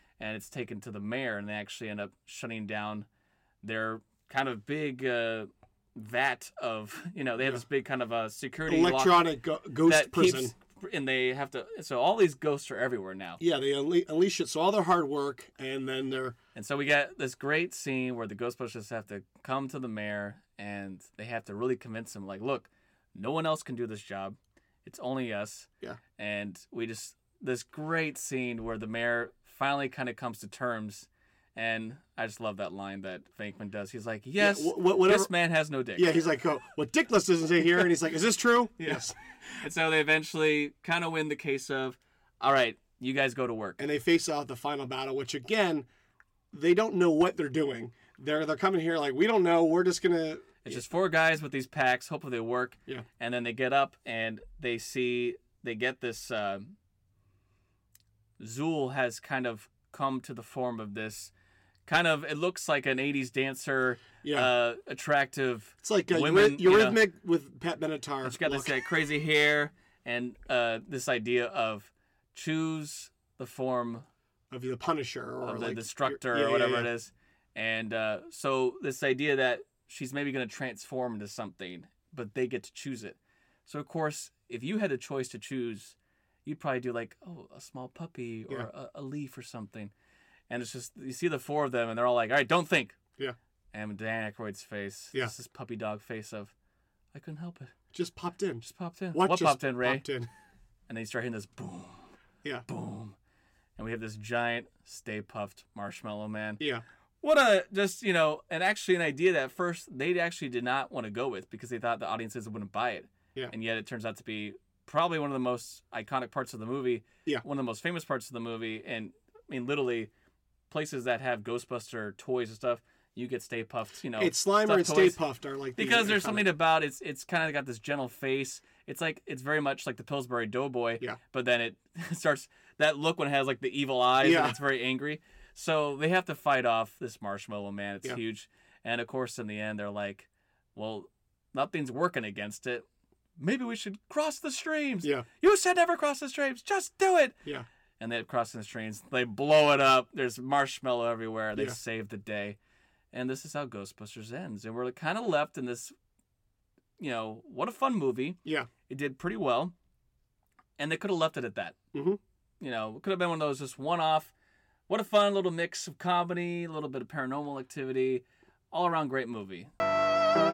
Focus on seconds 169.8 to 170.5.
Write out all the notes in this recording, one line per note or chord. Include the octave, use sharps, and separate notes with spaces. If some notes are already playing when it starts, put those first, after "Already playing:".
Already playing: G1 G2 F3 E5
E3 G3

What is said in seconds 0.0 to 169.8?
and it's taken to the mayor and they actually end up shutting down their kind of big uh, vat of you know they have this big kind of a security lock Electronic go- ghost prison. keeps and they have to so all these ghosts are everywhere now yeah, they unleash it. So all their hard work, and then they're And so we get this great scene where the Ghostbusters have to come to the mayor and they have to really convince him, like, look, no one else can do this job. It's only us. yeah. And we just, this great scene where the mayor finally kind of comes to terms. And I just love that line that Venkman does. He's like, yes, wh- wh- whatever- this man has no dick. Yeah, he's like, oh, what Dickless doesn't say here, and he's like, is this true? Yes. And so they eventually kind of win the case of, all right, you guys go to work. And they face off the final battle, which again, they don't know what they're doing. They're they're coming here like we don't know. We're just gonna It's just four guys with these packs. Hopefully they work. Yeah. And then they get up and they see they get this. Uh, Zool has kind of come to the form of this kind of. It looks like an '80s dancer. Yeah. Uh, attractive. It's like uh, women. Euryth- you know. Eurythmic with Pat Benatar. She's got this look. like, crazy hair and uh, this idea of choose the form of the Punisher or the like, destructor yeah, or whatever yeah. it is. And uh, so this idea that she's maybe going to transform into something, but they get to choose it. So of course, if you had a choice to choose, you'd probably do like oh a small puppy or a, a leaf or something. And it's just you see the four of them, and they're all like, "All right, don't think." Yeah, And Dan Aykroyd's face, Yeah. this puppy dog face of, "I couldn't help it, just popped in. just popped in." What, what popped in, Ray? Popped in. And then you start hearing this boom, Yeah, boom, and we have this giant Stay Puft Marshmallow Man. yeah, What a just you know, and actually an idea that at first they actually did not want to go with because they thought the audiences wouldn't buy it. Yeah. And yet it turns out to be probably one of the most iconic parts of the movie. Yeah. One of the most famous parts of the movie, and I mean literally places that have Ghostbuster toys and stuff. You get Stay Puft, you know. it's Slimer and Stay. Puft are like the Because there's something about it's it's kind of got this gentle face. It's like it's very much like the Pillsbury Doughboy. Yeah. But then it starts that look when it has like the evil eyes Yeah. and it's very angry. So they have to fight off this marshmallow man. It's Yeah. huge. And of course in the end they're like, Well, nothing's working against it. Maybe we should cross the streams. Yeah. You said never cross the streams. Just do it. Yeah, And they cross the streams. They blow it up. There's marshmallow everywhere. They Yeah. save the day. And this is how Ghostbusters ends. And we're kind of left in this you know, what a fun movie. Yeah. It did pretty well, and they could have left it at that. Mm-hmm. You know, it could have been one of those just one-off. What a fun little mix of comedy, a little bit of paranormal activity, all around great movie.